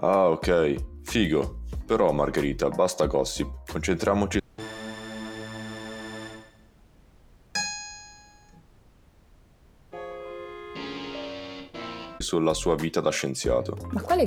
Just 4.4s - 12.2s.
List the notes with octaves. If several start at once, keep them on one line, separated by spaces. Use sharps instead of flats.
A2 A6
G#5
F3 G#4 C#5
F4
D2 C#4 A#4
D5
F2 A#2 C4 E4 E5